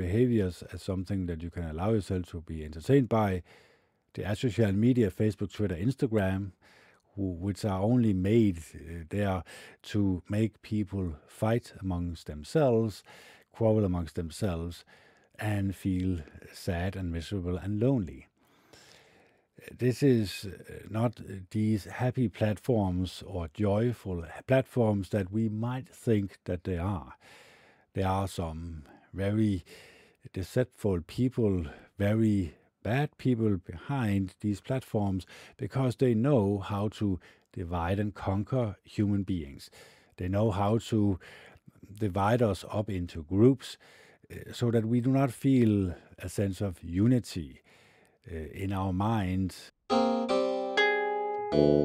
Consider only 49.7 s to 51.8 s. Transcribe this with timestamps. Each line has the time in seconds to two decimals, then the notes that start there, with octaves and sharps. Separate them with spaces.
49.90 A#3 C4 G#4
50.29 G3 C4 D6
50.77 G#4
51.52 D2 E3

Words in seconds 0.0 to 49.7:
behaviors as something that you can allow yourself to be entertained by, the social media, Facebook, Twitter, Instagram, who, which are only made uh, there to make people fight amongst themselves, quarrel amongst themselves, and feel sad and miserable and lonely. This is uh, not these happy platforms or joyful platforms that we might think that they are. There are some very deceitful people, very bad people behind these platforms because they know how to divide and conquer human beings. They know how to divide us up into groups so that we do not feel a sense of unity uh, in our mind